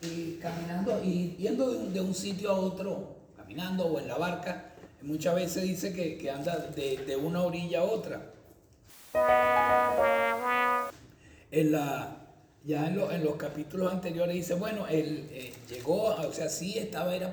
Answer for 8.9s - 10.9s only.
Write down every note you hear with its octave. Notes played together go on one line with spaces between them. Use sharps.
B3 D#5
D#5 F#5
F#5
G#5
D#5 F#5
D#5
A#3 C#5 F5
B3